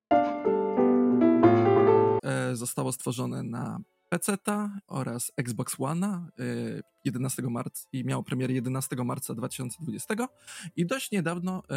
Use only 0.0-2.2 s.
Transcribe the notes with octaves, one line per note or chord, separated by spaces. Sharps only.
D4 F5
G3 A4
B3 G4
B2
E4
A2 F4
G4
A2 G4
A4